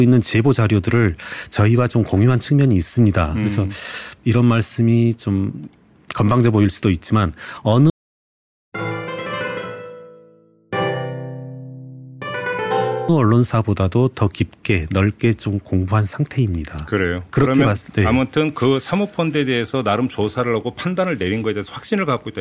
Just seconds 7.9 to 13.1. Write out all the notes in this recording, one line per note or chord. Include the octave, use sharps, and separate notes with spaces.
A2 E3 F5
D5
C5
E5
D5
C5
B4
E5
C3 E3 D5
D5
B4
B4
A4
B2 C4